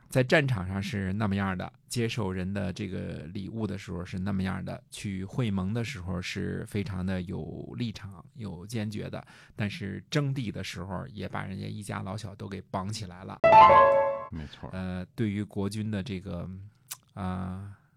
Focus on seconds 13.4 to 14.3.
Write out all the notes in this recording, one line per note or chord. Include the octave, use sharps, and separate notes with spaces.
E5
A5
C6
C#5